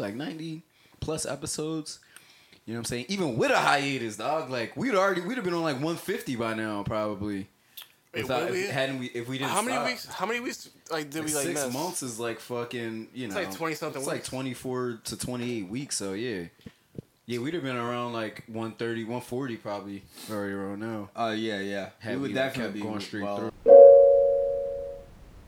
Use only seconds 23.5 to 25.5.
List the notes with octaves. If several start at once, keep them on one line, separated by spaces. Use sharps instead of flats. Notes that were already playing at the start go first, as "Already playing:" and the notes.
A#4 B4 C#5 F5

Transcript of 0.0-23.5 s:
Like ninety plus episodes? You know what I'm saying? Even with a hiatus, dog. Like we'd already we'd have been on like one fifty by now, probably. Wait, Without, we- if, hadn't we if we didn't How many stop. weeks? How many weeks? Like did Like we like six miss? months is like fucking you know It's like 20-something It's like twenty four to twenty eight weeks. So yeah, yeah, we'd have been around like 130, 140 probably already around now. Oh yeah, yeah. Had we would we definitely kept going be straight well through.